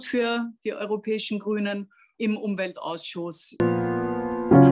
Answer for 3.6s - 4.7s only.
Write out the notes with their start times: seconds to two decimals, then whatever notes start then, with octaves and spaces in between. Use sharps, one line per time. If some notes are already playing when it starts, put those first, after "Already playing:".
Already playing: A#2 F3 B3
4.51 C#3 F#3 C#4 F4